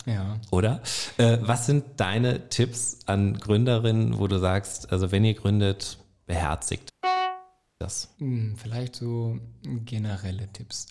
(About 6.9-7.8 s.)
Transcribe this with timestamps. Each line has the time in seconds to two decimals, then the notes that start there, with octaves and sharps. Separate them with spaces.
7.04 F#4